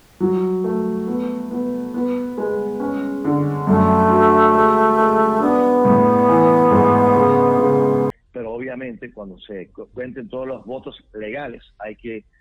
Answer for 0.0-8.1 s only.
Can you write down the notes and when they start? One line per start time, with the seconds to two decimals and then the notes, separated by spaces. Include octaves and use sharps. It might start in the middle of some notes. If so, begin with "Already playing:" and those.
0.20 F#3
0.64 A3
1.07 B3
1.51 B3
1.94 B3
2.38 G#3
2.80 C#4
3.24 D3
3.67 F#2 A3
4.10 F#4
4.54 G#3
4.97 G#3
5.40 B3 D4
5.85 A2
6.28 E3
6.71 G#2
7.15 C#3
7.57 C#3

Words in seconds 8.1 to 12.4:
pero obviamente cuando se cuenten todos los votos legales hay que,